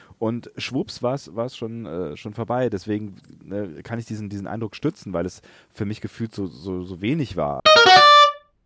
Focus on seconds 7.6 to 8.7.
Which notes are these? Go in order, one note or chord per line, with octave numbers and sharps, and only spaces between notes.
D#5
A#4
F#4
D5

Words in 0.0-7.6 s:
und schwupps war es schon, äh, schon vorbei. Deswegen äh, kann ich diesen, diesen Eindruck stützen, weil es für mich gefühlt so, so, so wenig war.